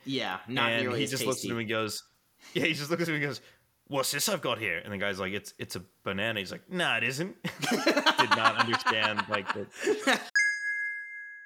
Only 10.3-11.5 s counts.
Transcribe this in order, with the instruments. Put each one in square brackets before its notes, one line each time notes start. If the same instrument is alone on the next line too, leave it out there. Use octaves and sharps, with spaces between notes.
[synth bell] G#6 C7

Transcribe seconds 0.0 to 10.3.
yeah. Not and nearly he as just tasty. looks at him and goes, "Yeah." He just looks at him and goes, "What's this I've got here?" And the guy's like, "It's it's a banana." He's like, "Nah, it isn't." Did not understand like the.